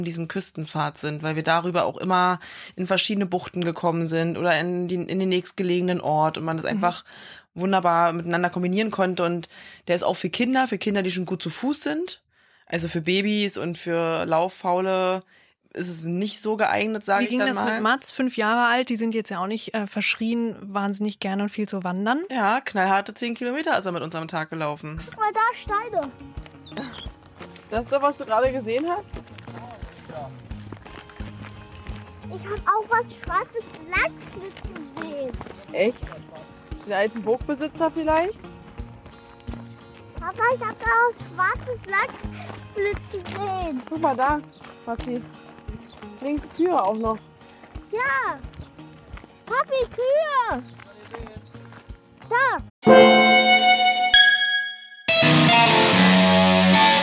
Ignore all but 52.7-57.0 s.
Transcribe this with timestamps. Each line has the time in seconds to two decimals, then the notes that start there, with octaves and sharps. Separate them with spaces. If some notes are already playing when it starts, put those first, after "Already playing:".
52.87 A3 F4 C5 F#5
54.14 G#6
55.09 E5
55.22 D#3 B3
55.48 F5 A#5
55.66 F3 A3
55.93 F#2
56.74 C#5 A5